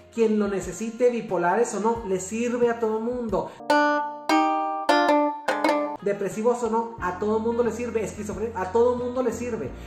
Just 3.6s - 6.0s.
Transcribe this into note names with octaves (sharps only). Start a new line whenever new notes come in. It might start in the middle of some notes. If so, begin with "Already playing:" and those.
Already playing: D3 A#3
D4
D#4 G4
D4 F4
D4
D3 G#3 C4
D#4
D4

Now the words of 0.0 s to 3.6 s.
Quien lo necesite, bipolares o no, le sirve a todo mundo.